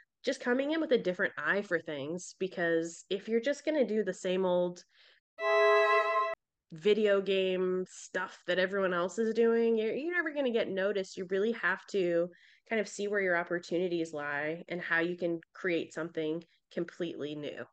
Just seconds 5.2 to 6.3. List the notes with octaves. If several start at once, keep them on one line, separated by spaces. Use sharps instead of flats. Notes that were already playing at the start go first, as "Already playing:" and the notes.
G#4 A4 E5 C6